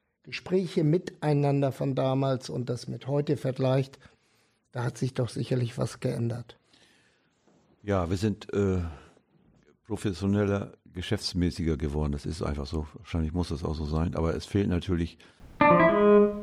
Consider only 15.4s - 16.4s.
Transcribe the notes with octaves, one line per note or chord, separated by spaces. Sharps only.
D4
F3
E4
G#3